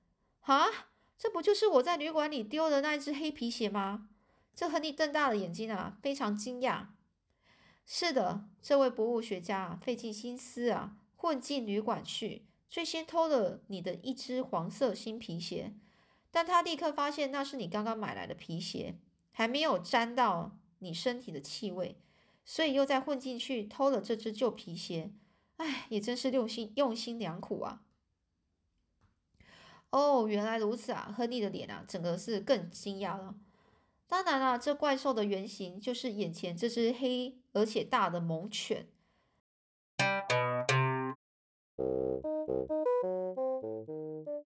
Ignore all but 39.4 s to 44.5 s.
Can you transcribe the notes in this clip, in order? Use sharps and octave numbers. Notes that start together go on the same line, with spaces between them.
G3
B2
C3
C2
D#4
C2
D#4
B4
F#3
C4
A2
D#3
D4